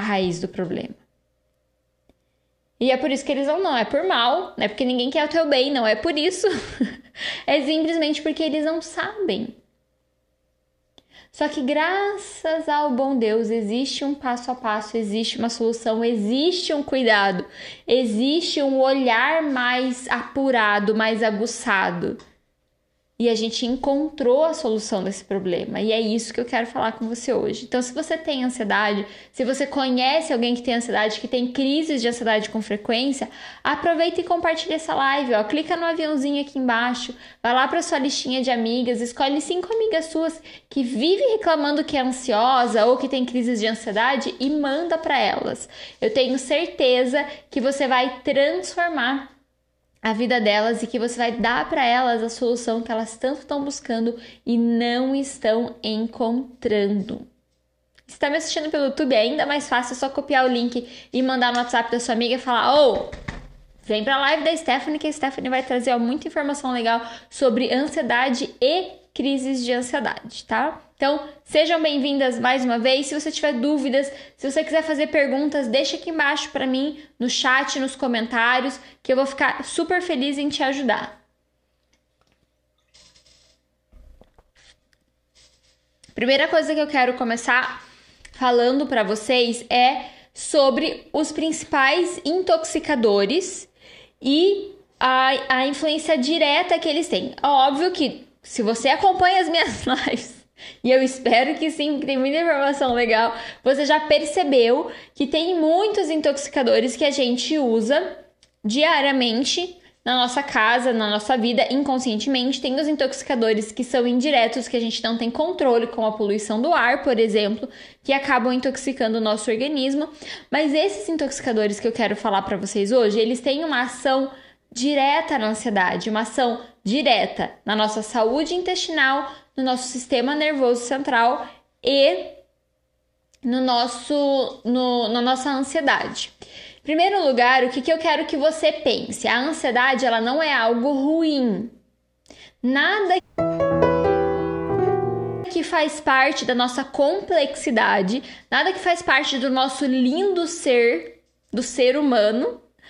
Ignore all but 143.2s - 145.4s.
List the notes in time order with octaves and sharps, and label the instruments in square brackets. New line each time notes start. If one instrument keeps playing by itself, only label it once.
[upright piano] E3 E5
C#5
E2
B4
E3 G4
E3
A#2 G4
F#4
G4
A#2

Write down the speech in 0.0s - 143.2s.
a raiz do problema. E é por isso que eles vão, não, é por mal, não é porque ninguém quer o teu bem, não é por isso. é simplesmente porque eles não sabem. Só que graças ao bom Deus existe um passo a passo, existe uma solução, existe um cuidado, existe um olhar mais apurado, mais aguçado e a gente encontrou a solução desse problema. E é isso que eu quero falar com você hoje. Então, se você tem ansiedade, se você conhece alguém que tem ansiedade, que tem crises de ansiedade com frequência, aproveita e compartilha essa live. Ó. Clica no aviãozinho aqui embaixo, vai lá para sua listinha de amigas, escolhe cinco amigas suas que vivem reclamando que é ansiosa ou que tem crises de ansiedade e manda para elas. Eu tenho certeza que você vai transformar a vida delas e que você vai dar para elas a solução que elas tanto estão buscando e não estão encontrando. Se está me assistindo pelo YouTube, é ainda mais fácil é só copiar o link e mandar no WhatsApp da sua amiga e falar: Ô, oh, vem pra live da Stephanie, que a Stephanie vai trazer ó, muita informação legal sobre ansiedade e crises de ansiedade, tá? Então, sejam bem-vindas mais uma vez. Se você tiver dúvidas, se você quiser fazer perguntas, deixa aqui embaixo para mim, no chat, nos comentários, que eu vou ficar super feliz em te ajudar. Primeira coisa que eu quero começar falando para vocês é sobre os principais intoxicadores e a, a influência direta que eles têm. Óbvio que se você acompanha as minhas lives, e eu espero que sim, porque tem muita informação legal, você já percebeu que tem muitos intoxicadores que a gente usa diariamente na nossa casa, na nossa vida, inconscientemente. Tem os intoxicadores que são indiretos, que a gente não tem controle, como a poluição do ar, por exemplo, que acabam intoxicando o nosso organismo. Mas esses intoxicadores que eu quero falar para vocês hoje, eles têm uma ação direta na ansiedade, uma ação direta na nossa saúde intestinal, no nosso sistema nervoso central e no nosso, no, na nossa ansiedade. Primeiro lugar, o que, que eu quero que você pense? A ansiedade ela não é algo ruim. Nada